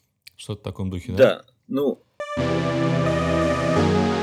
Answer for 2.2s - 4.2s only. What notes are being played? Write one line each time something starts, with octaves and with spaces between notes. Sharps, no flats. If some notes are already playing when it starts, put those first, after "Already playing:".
Already playing: D5
E2 C3 E3
D#5
D5
F#2 D#3 F#3 A#3 G#4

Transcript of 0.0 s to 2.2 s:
что-то в таком духе, да? Да, ну,